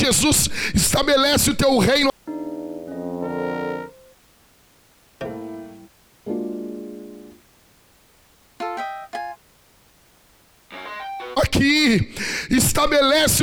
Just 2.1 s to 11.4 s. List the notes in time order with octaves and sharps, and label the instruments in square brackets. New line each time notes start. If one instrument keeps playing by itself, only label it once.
[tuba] E2 [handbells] D4 D#4
[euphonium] F2 [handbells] C#4 D#5
[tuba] D3 [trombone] A#4 [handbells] C5
[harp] A2 G3 [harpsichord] C3 [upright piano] A3 A#3 [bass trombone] E4
[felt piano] G#3 A#3 D4 F4 F#4 G#4
[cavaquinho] F4 A4
D#5 E5 G5
F4 G#5
[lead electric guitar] F#2 C#4
D#5 C6
G5
F#4 B4